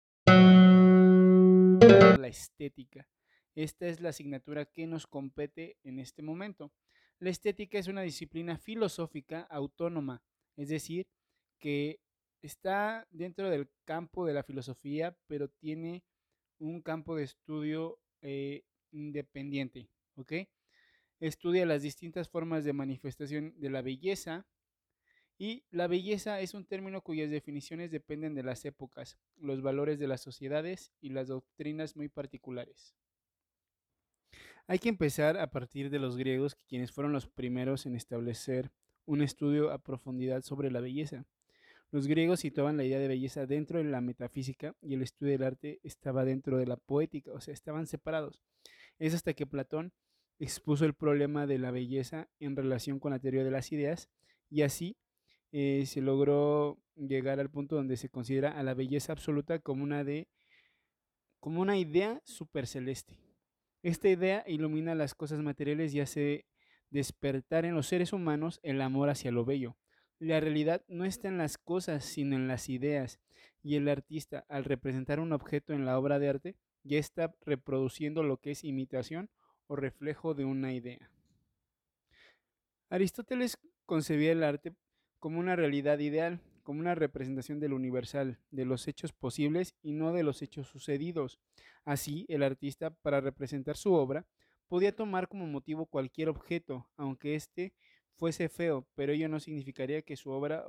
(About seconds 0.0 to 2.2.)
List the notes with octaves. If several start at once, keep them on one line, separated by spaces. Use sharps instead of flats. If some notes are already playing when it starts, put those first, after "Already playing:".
F#3
A#3
G3
F#3